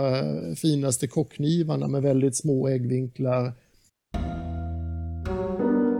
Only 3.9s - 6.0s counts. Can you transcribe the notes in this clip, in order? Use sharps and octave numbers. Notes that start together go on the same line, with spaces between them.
E2 F5
F#3 G3
B3 D4 A#4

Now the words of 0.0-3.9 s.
eh, finaste kockknivarna med väldigt små äggvinklar,